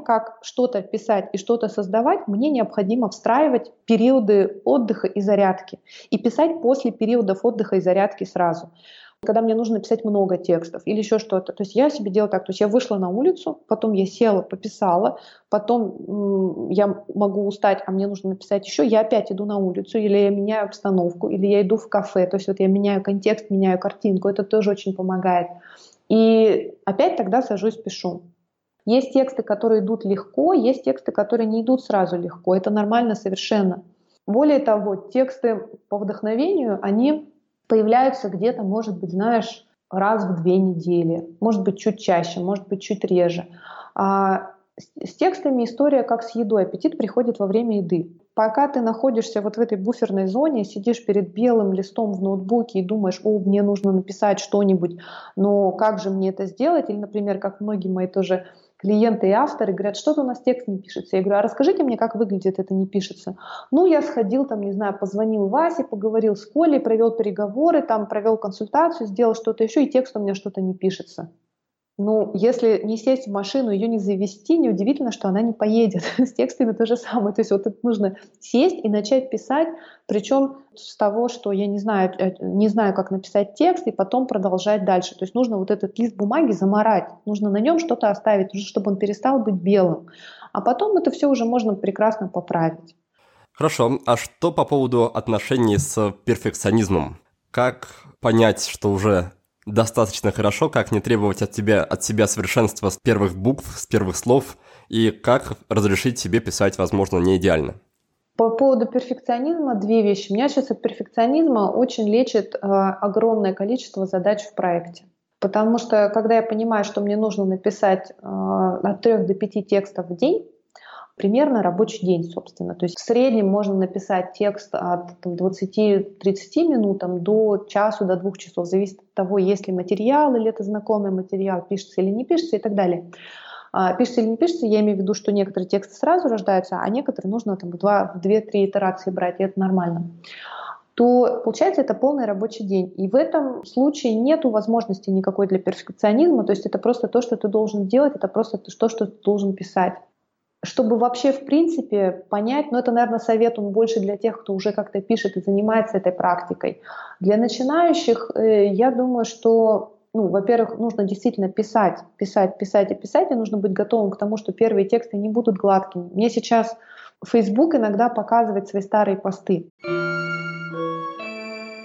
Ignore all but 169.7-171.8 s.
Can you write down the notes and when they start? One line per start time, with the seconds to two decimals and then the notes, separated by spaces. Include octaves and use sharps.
169.84 E3 F4 D5 F6 C#7
170.71 E4 B4 C#5 C#6
171.20 A3 E5 D7